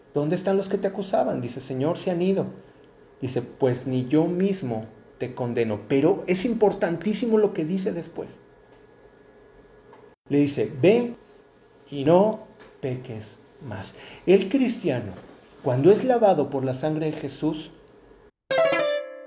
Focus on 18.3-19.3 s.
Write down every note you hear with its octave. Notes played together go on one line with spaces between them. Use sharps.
C5
E5
C#5
E4
D5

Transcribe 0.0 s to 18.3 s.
¿dónde están los que te acusaban? Dice, Señor, se han ido. Dice, pues ni yo mismo te condeno. Pero es importantísimo lo que dice después. Le dice, ve y no peques más. El cristiano, cuando es lavado por la sangre de Jesús,